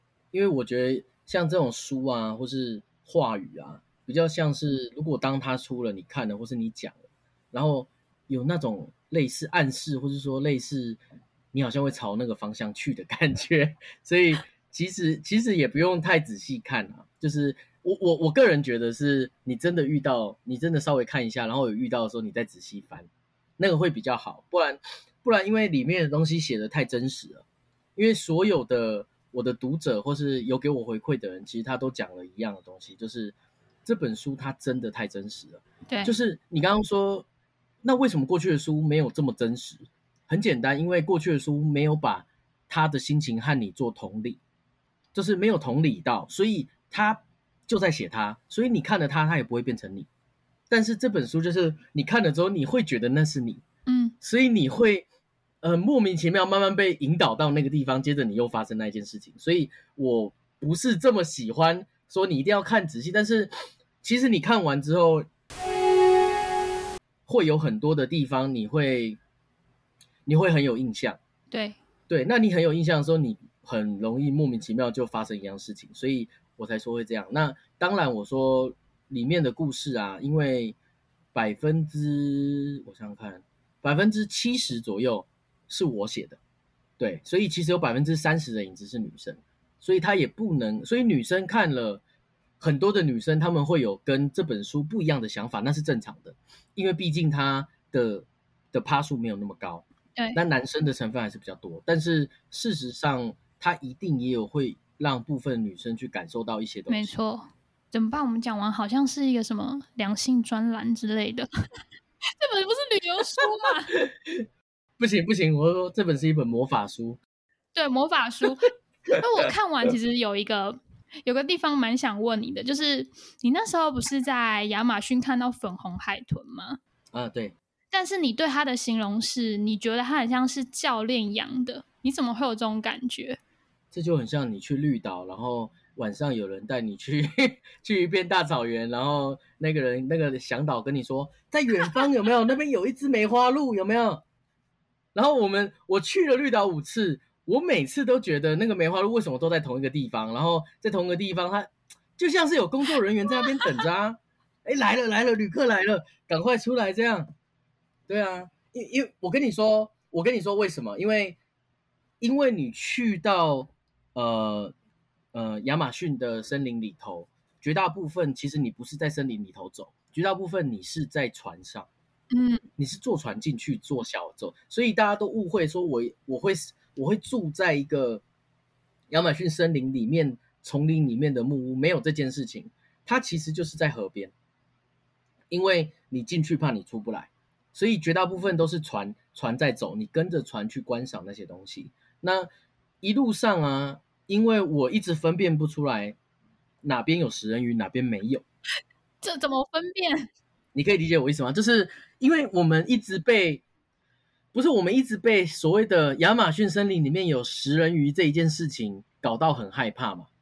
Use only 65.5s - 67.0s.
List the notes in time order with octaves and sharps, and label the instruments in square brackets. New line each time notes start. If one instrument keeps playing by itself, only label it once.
[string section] F#4 G#4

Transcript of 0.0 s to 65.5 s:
因为我觉得像这种书啊，或是话语啊，比较像是如果当他出了，你看了，或是你讲了，然后有那种类似暗示，或是说类似你好像会朝那个方向去的感觉，所以其实其实也不用太仔细看啊，就是。我我我个人觉得是，你真的遇到，你真的稍微看一下，然后有遇到的时候，你再仔细翻，那个会比较好。不然不然，因为里面的东西写的太真实了，因为所有的我的读者或是有给我回馈的人，其实他都讲了一样的东西，就是这本书它真的太真实了。对，就是你刚刚说，那为什么过去的书没有这么真实？很简单，因为过去的书没有把他的心情和你做同理，就是没有同理到，所以他就在写他，所以你看了他，他也不会变成你。但是这本书就是你看了之后，你会觉得那是你，嗯，所以你会呃莫名其妙慢慢被引导到那个地方，接着你又发生那一件事情。所以我不是这么喜欢说你一定要看仔细，但是其实你看完之后，